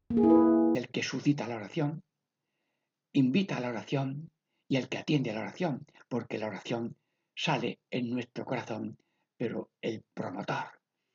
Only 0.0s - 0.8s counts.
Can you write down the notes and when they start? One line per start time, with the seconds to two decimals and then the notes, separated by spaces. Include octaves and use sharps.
0.10 A#3
0.17 G#4
0.23 E4
0.30 B4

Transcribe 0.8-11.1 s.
el que suscita la oración, invita a la oración y el que atiende a la oración, porque la oración sale en nuestro corazón, pero el promotor,